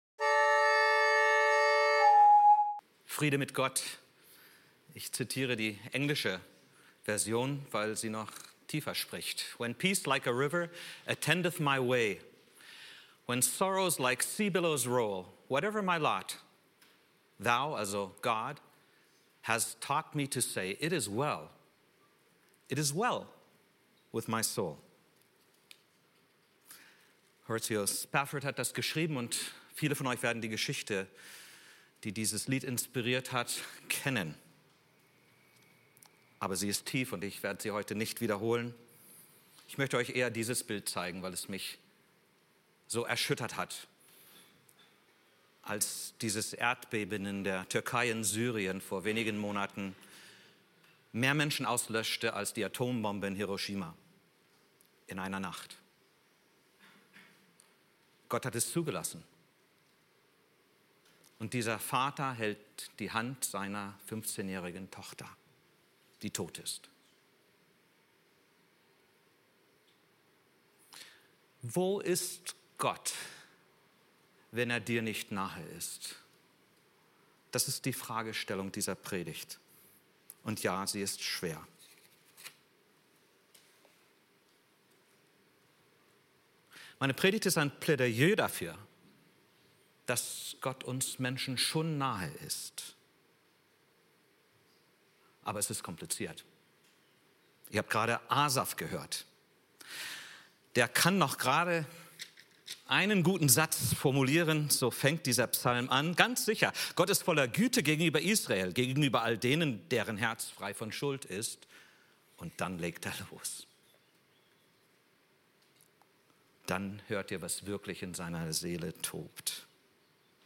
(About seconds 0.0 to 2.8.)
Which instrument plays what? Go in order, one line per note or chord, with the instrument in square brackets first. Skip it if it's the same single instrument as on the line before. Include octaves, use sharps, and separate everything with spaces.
[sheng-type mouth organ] A4 D5 A#5
[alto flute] G#5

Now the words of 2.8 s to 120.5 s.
Friede mit Gott, ich zitiere die englische Version, weil sie noch tiefer spricht. When peace like a river attendeth my way, when sorrows like sea billows roll, whatever my lot, thou, also God, has taught me to say, It is well, it is well with my soul. Horatio Spafford hat das geschrieben und viele von euch werden die Geschichte, die dieses Lied inspiriert hat, kennen. Aber sie ist tief und ich werde sie heute nicht wiederholen. Ich möchte euch eher dieses Bild zeigen, weil es mich so erschüttert hat, als dieses Erdbeben in der Türkei in Syrien vor wenigen Monaten mehr Menschen auslöschte als die Atombombe in Hiroshima in einer Nacht. Gott hat es zugelassen. Und dieser Vater hält die Hand seiner 15-jährigen Tochter, die tot ist. Wo ist Gott, wenn er dir nicht nahe ist? Das ist die Fragestellung dieser Predigt. Und ja, sie ist schwer. Meine Predigt ist ein Plädoyer dafür, dass Gott uns Menschen schon nahe ist. Aber es ist kompliziert. Ihr habt gerade Asaf gehört. Der kann noch gerade einen guten Satz formulieren, so fängt dieser Psalm an. Ganz sicher, Gott ist voller Güte gegenüber Israel, gegenüber all denen, deren Herz frei von Schuld ist. Und dann legt er los dann hört ihr, was wirklich in seiner Seele tobt.